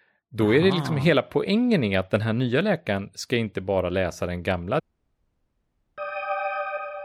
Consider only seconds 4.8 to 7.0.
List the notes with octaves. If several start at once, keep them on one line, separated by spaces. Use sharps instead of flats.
D5 G5 D#6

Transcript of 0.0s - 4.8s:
då är det Aha. liksom hela poängen i att den här nya läkaren ska inte bara läsa den gamla